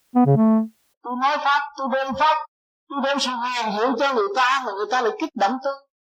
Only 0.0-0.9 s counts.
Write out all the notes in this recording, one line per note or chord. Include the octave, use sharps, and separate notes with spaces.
B3
C#3
A3